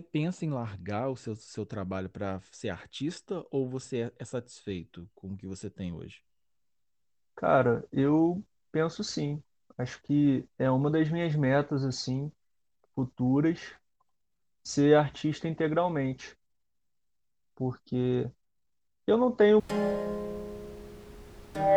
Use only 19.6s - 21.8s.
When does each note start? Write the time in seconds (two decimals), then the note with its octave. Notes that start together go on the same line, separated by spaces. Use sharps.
19.69 F3 G#3
21.55 D#3 G3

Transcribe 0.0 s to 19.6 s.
pensa em largar o seu, seu trabalho para ser artista ou você é é satisfeito com o que você tem hoje? Cara, eu penso sim. Acho que é uma das minhas metas, assim, futuras, ser artista integralmente. Porque eu não tenho